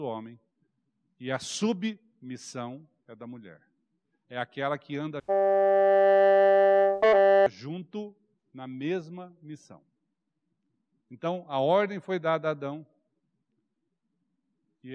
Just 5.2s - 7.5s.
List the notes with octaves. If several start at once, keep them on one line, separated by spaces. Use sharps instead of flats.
G3
A3
G3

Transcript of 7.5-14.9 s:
junto na mesma missão. Então, a ordem foi dada a Adão, e